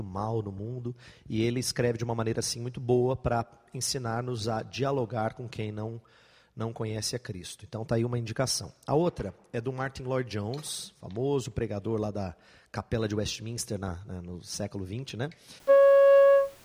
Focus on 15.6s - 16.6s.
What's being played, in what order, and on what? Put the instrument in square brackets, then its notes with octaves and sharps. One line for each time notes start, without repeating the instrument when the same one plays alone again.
[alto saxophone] C#5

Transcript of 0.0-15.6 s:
mal no mundo. E ele escreve de uma maneira assim muito boa para ensinar-nos a dialogar com quem não não conhece a Cristo. Então está aí uma indicação. A outra é do Martin Lloyd Jones, famoso pregador lá da Capela de Westminster na, na, no século XX, né?